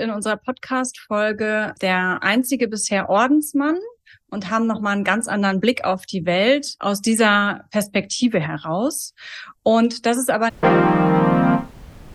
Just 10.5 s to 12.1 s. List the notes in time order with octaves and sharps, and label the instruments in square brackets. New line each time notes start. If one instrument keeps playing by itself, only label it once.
[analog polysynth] D#3 F3 G3 A#3 C4